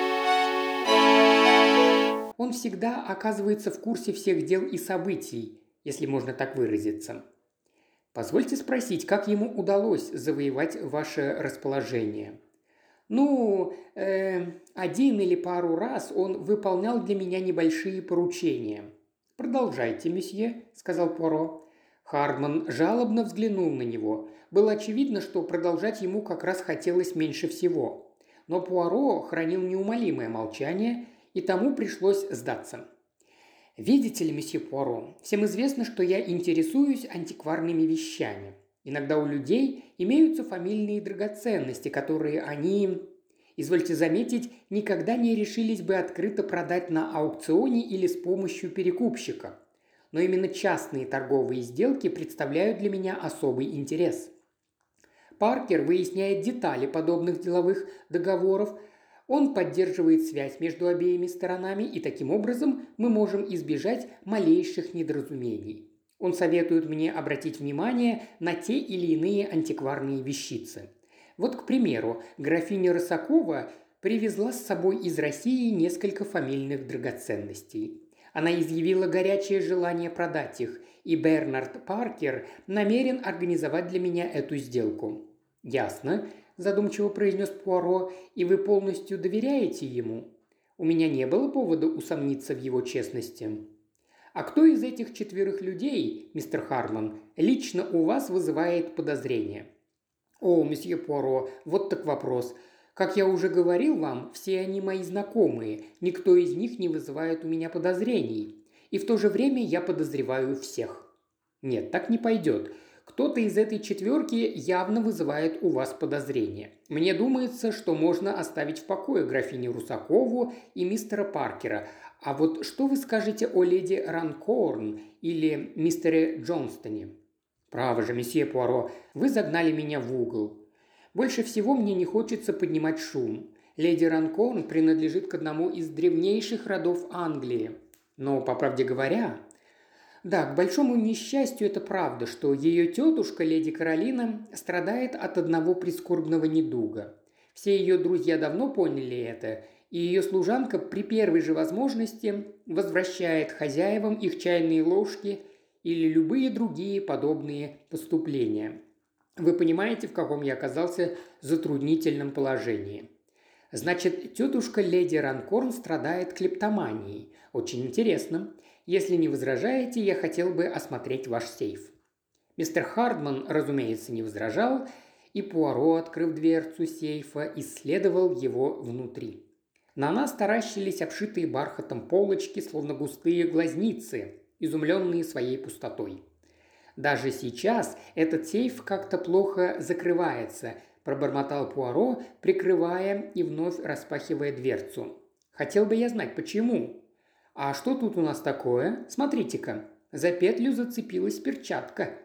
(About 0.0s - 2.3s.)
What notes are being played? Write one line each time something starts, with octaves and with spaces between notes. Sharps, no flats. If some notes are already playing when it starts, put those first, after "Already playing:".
Already playing: C#4 F#4 A4
F#5
A3 C#4 E4 A4 B5
F#5
B4